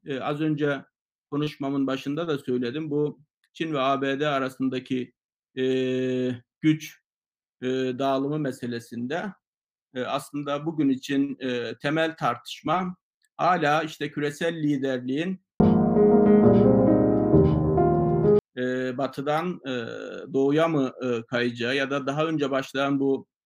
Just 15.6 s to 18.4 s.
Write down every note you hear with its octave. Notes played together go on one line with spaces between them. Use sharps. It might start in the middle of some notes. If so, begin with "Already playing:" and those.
Already playing: G#1 G#2 F3 A#3
G#3
A#3
G#3
C2 A#2 G#3
G#3
C4
C4
D#4
F1 D#2 D#3
F4
G#3 G#4